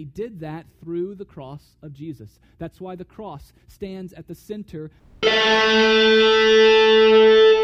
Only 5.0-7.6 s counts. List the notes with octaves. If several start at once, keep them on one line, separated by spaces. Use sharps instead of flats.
A4 E5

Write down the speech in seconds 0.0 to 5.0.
He did that through the cross of Jesus. That's why the cross stands at the center